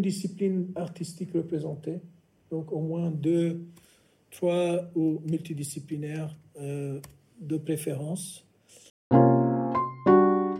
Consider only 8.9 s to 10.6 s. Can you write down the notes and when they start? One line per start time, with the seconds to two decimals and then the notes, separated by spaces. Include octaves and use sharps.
9.11 C3 A#3 C#4 F4
9.75 C6
10.06 G3 D4 F#4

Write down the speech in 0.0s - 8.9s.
discipline artistique représentée, donc au moins deux, trois ou multidisciplinaires euh, de préférence,